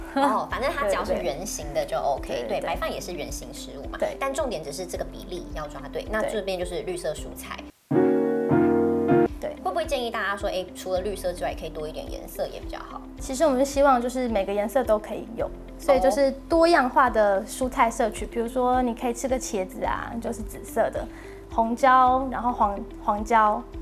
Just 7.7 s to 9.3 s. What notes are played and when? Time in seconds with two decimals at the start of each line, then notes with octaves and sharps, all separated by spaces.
7.91 D#3 A#3 C#4 F#4
8.49 F#2 D#3 A#3 F4
9.08 D#3 A#3 F4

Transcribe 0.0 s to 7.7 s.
哦，反正它只要是圆形的就 OK。对，白饭也是圆形食物嘛。对。但重点只是这个比例要抓对。那这边就是绿色蔬菜。